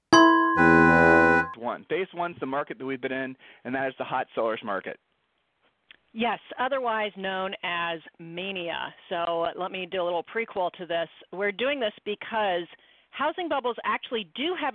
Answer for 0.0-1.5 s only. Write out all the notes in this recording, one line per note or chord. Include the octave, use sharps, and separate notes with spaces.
E4 C6 G#6
E2 C4 B4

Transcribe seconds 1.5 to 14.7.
one. Phase one is the market that we've been in, and that is the hot sellers market. Yes, otherwise known as mania. So let me do a little prequel to this. We're doing this because housing bubbles actually do have